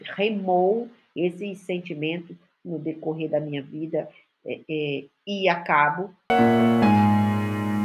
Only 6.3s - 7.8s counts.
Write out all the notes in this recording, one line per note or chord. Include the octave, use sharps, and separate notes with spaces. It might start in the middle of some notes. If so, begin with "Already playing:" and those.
Already playing: A#3 C#5 E5 F#5
A#2
A#3
G#2 G#5